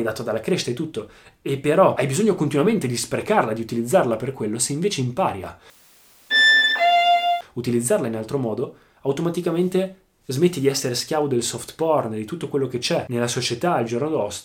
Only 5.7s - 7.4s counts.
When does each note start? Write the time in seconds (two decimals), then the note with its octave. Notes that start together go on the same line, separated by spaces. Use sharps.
6.30 A6
6.77 F5